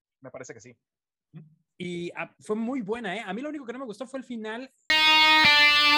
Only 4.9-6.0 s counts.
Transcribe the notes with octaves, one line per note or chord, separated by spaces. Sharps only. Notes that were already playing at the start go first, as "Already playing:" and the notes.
Already playing: D#4
D4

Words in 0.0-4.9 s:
Me parece que sí. Y a, fue muy buena, ¿eh? A mí lo único que no me gustó fue el final